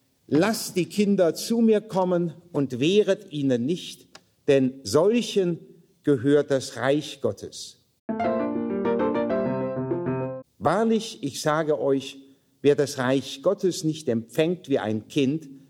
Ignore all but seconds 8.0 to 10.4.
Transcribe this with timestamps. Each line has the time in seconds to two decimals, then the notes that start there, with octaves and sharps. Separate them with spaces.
8.09 A3
8.20 F5
8.24 A#2 C5 E5
8.39 D4
8.55 A#2
8.70 G3
8.84 A#2 A#4 D5
8.99 D4 A4 C5
9.14 A#2 A#4 D5
9.30 G3 C5 E5
9.45 C3
9.61 C4
9.76 C3
9.91 F3
10.06 C3
10.20 C4